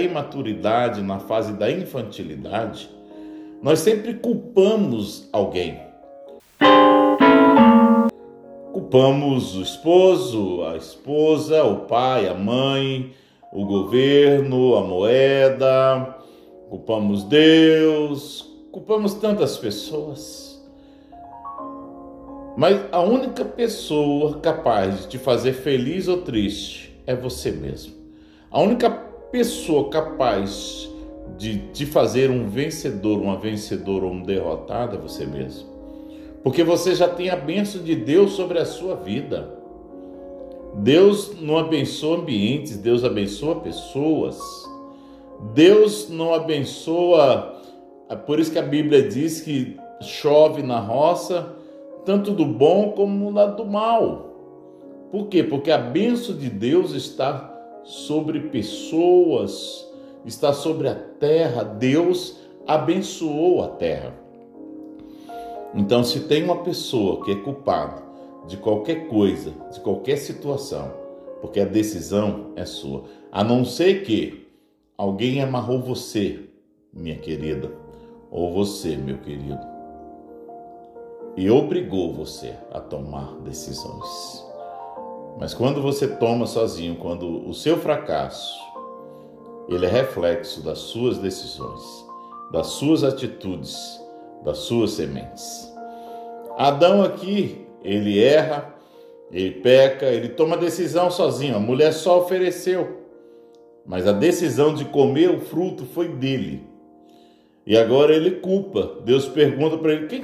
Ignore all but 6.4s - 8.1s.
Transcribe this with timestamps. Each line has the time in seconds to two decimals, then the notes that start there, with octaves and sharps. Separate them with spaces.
6.61 D4 G4 G#4 C5
7.20 C4 C#4 E4 A4 B4
7.56 A3 A#3 C#5 A5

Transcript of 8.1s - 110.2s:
Culpamos o esposo, a esposa, o pai, a mãe, o governo, a moeda, culpamos Deus, culpamos tantas pessoas. Mas a única pessoa capaz de te fazer feliz ou triste é você mesmo. A única pessoa capaz de te fazer um vencedor, uma vencedora ou um derrotado é você mesmo. Porque você já tem a bênção de Deus sobre a sua vida. Deus não abençoa ambientes, Deus abençoa pessoas. Deus não abençoa, é por isso que a Bíblia diz que chove na roça, tanto do bom como do mal. Por quê? Porque a bênção de Deus está sobre pessoas, está sobre a terra. Deus abençoou a terra. Então, se tem uma pessoa que é culpada de qualquer coisa, de qualquer situação, porque a decisão é sua, a não ser que alguém amarrou você, minha querida, ou você, meu querido, e obrigou você a tomar decisões. Mas quando você toma sozinho, quando o seu fracasso, ele é reflexo das suas decisões, das suas atitudes, das suas sementes. Adão aqui, ele erra, ele peca, ele toma decisão sozinho. A mulher só ofereceu, mas a decisão de comer o fruto foi dele. E agora ele culpa. Deus pergunta para ele: Quem